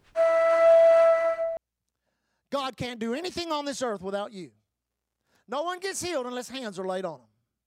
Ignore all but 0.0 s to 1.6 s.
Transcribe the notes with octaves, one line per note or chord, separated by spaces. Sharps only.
E5